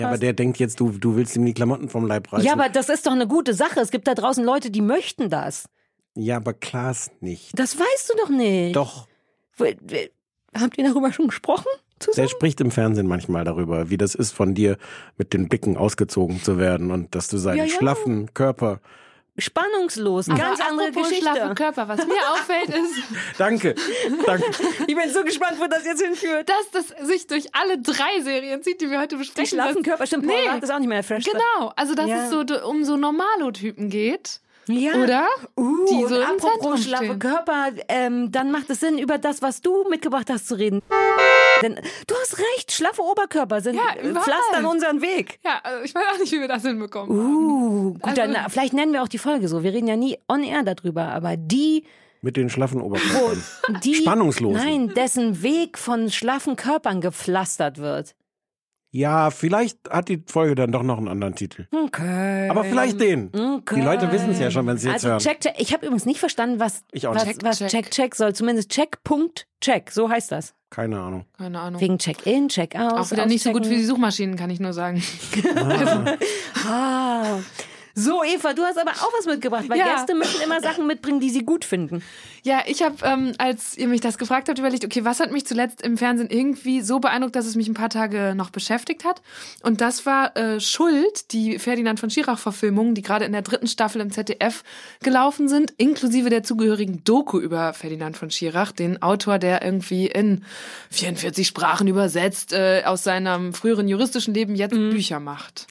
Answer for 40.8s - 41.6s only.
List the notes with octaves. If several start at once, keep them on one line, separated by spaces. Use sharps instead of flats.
G4 A4
A#4 C5 E5 F#5 E6 F6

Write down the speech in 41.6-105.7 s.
Denn du hast recht, schlaffe Oberkörper sind Ja, überall. pflastern unseren Weg. Ja, also ich weiß auch nicht, wie wir das hinbekommen. Uh, gut, Also- dann, äh, vielleicht nennen wir auch die Folge so. Wir reden ja nie on air darüber, aber die, Mit den schlaffen Oberkörpern. die Spannungslosen. Nein, dessen Weg von schlaffen Körpern gepflastert wird. Ja, vielleicht hat die Folge dann doch noch einen anderen Titel. Okay. Aber vielleicht den. Okay. Die Leute wissen es ja schon, wenn sie jetzt also hören. check, check. Ich habe übrigens nicht verstanden, was, Ich auch was, nicht. was Check, check, check. check soll. Zumindest check, Punkt, check. So heißt das. Keine Ahnung. Keine Ahnung. Wegen Check-in, Check-out. Auch wieder nicht so gut wie die Suchmaschinen, kann ich nur sagen. Ah. So, Eva, du hast aber auch was mitgebracht, weil Ja. Gäste müssen immer Sachen mitbringen, die sie gut finden. Ja, ich habe, ähm, als ihr mich das gefragt habt, überlegt, okay, was hat mich zuletzt im Fernsehen irgendwie so beeindruckt, dass es mich ein paar Tage noch beschäftigt hat? Und das war äh, Schuld, die Ferdinand von Schirach-Verfilmungen, die gerade in der dritten Staffel im ZDF gelaufen sind, inklusive der zugehörigen Doku über Ferdinand von Schirach, den Autor, der irgendwie in 44 Sprachen übersetzt, äh, aus seinem früheren juristischen Leben jetzt Bücher macht.